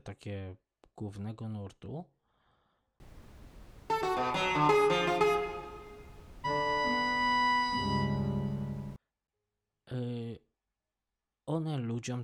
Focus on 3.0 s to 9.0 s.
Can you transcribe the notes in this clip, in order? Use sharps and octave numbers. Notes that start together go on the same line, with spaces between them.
A4
F#4
B2
F#3
D3
G#4
F3
F4
G#4
D3 D4 B5
B3
C#2 G2